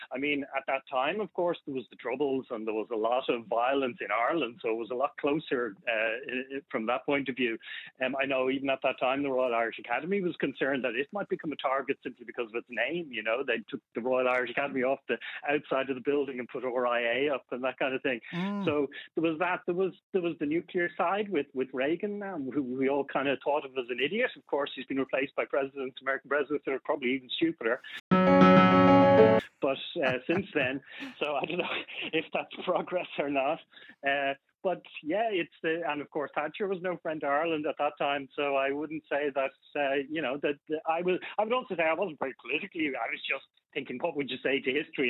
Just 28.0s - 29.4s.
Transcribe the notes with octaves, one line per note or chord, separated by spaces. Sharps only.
F#3
C#4
F#3
F#3
C#4
C#4
C#4
A3